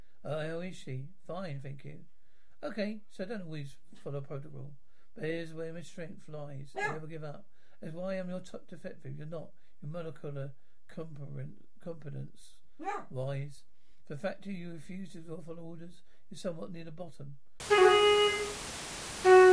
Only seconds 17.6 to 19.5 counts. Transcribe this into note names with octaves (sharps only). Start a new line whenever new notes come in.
G#4
F#4
G#4
F#4